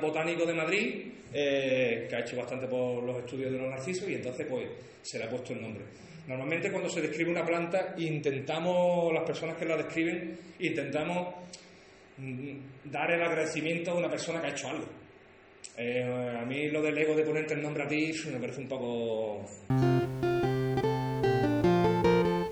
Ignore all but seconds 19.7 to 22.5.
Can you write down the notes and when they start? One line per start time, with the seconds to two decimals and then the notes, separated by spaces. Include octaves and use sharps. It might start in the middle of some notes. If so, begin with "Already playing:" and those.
Already playing: C3
19.82 F4
20.02 C3
20.23 F4
20.43 C3 G4
20.77 G4
20.83 C3 A4
21.23 A#2 G4
21.43 D4
21.64 F3 F4
21.84 A4
22.04 F3 A#4
22.25 A4